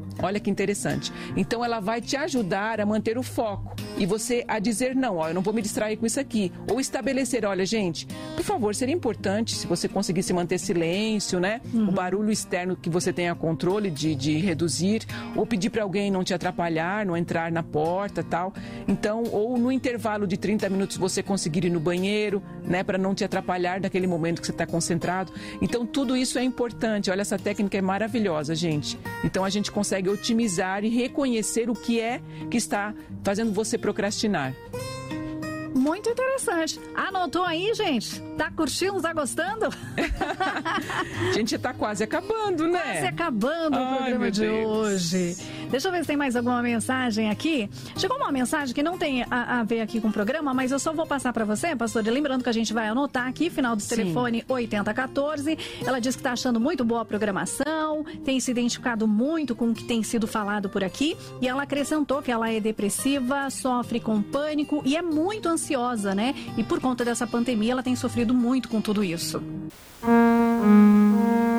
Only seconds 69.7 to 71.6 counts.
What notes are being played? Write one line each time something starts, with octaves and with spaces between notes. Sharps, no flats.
A#3
G#3
A#3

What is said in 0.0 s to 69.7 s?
Olha que interessante. Então ela vai te ajudar a manter o foco e você a dizer não, ó, eu não vou me distrair com isso aqui, ou estabelecer, olha, gente, por favor, seria importante se você conseguisse manter silêncio, né? Uhum. O barulho externo que você tenha controle de, de reduzir, ou pedir para alguém não te atrapalhar, não entrar na porta, tal. Então, ou no intervalo de 30 minutos você conseguir ir no banheiro, né, para não te atrapalhar naquele momento que você está concentrado. Então, tudo isso é importante. Olha, essa técnica é maravilhosa, gente. Então, a gente consegue otimizar e reconhecer o que é que está fazendo você procrastinar. Muito interessante. Anotou aí, gente? Tá curtindo? Tá gostando? a gente tá quase acabando, né? Quase acabando Ai, o programa de Deus. hoje. Deixa eu ver se tem mais alguma mensagem aqui. Chegou uma mensagem que não tem a, a ver aqui com o programa, mas eu só vou passar para você, pastor. Lembrando que a gente vai anotar aqui, final do Sim. telefone 8014. Ela diz que tá achando muito boa a programação, tem se identificado muito com o que tem sido falado por aqui. E ela acrescentou que ela é depressiva, sofre com pânico e é muito ansiosa, né? E por conta dessa pandemia, ela tem sofrido muito com tudo isso.